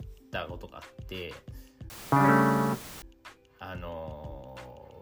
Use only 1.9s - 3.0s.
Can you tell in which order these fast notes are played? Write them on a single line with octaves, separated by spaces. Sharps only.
C#3 D4 G3 C#4 A3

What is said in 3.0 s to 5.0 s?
あの